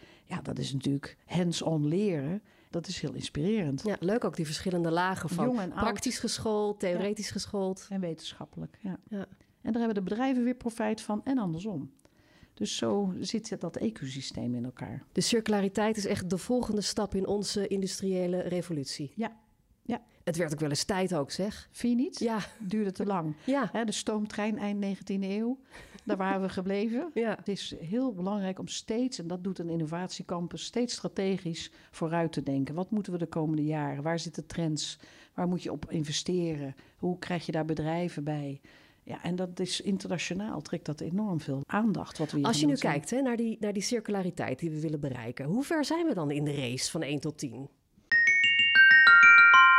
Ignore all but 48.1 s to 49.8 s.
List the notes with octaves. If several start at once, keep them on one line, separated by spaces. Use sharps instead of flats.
A#6
C#7
F7
F7
G6
A#6
F6
D7
F6
C6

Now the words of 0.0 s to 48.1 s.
Ja, dat is natuurlijk hands-on leren. Dat is heel inspirerend. Ja, leuk ook die verschillende lagen van Jong en oud. praktisch geschoold, theoretisch geschoold. En wetenschappelijk, ja. Ja. En daar hebben de bedrijven weer profijt van en andersom. Dus zo zit dat ecosysteem in elkaar. De circulariteit is echt de volgende stap in onze industriële revolutie. Ja, ja. Het werd ook wel eens tijd ook, zeg. Vind je niet? Ja, Duurde te lang. ja, Hè, de stoomtrein eind 19e eeuw, daar waren we gebleven. ja. Het is heel belangrijk om steeds, en dat doet een innovatiecampus, steeds strategisch vooruit te denken. Wat moeten we de komende jaren? Waar zitten trends? Waar moet je op investeren? Hoe krijg je daar bedrijven bij? Ja, en dat is internationaal, trekt dat enorm veel aandacht. Wat we hier Als je nu kijkt hè, naar, die, naar die circulariteit die we willen bereiken, hoe ver zijn we dan in de race van 1 tot 10?